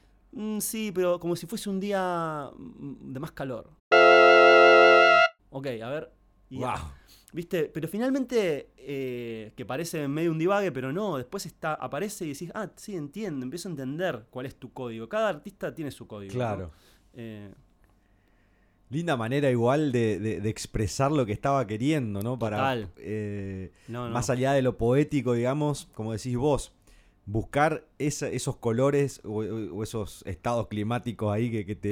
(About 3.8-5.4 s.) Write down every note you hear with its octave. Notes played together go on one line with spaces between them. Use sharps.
F2 E5 F5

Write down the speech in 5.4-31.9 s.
Ok, a ver. Wow. ¿Viste? Pero finalmente, eh, que parece medio un divague, pero no, después está, aparece y decís, ah, sí, entiendo, empiezo a entender cuál es tu código. Cada artista tiene su código. Claro. Eh, Linda manera igual de, expresar lo que estaba queriendo, ¿no? Para, eh, Más allá de lo poético, digamos, como decís vos, buscar esos colores o, esos estados climáticos ahí que, te...